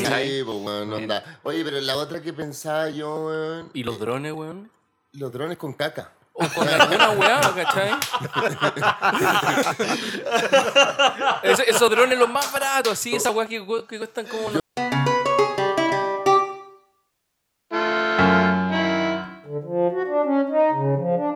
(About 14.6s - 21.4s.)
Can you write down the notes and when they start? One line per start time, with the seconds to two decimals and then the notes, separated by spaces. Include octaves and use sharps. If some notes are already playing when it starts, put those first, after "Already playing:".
14.77 B3
14.92 C#3
15.06 B4
15.26 C#5
15.39 G#4
15.58 G3
15.77 E4
15.92 G3
16.26 G4
17.73 A3 F4
18.19 F#2
18.72 D#3 E4
19.46 D3
19.64 F3
19.92 F#4
20.07 D4
20.25 C#4
20.49 D#4
20.72 C#3
20.96 F3
21.15 D4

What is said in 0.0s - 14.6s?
¿cachai? Sí, pues, weón, onda. Oye, pero la otra que pensaba yo, weón, ¿Y los drones, weón? los drones con caca. O con alguna weá, ¿cachai? Ese- esos drones los más baratos, así, esas weas que, cu- que cuestan como, no